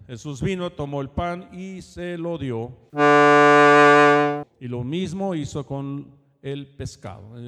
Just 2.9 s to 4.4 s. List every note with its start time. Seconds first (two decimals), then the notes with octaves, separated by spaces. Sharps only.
2.95 D3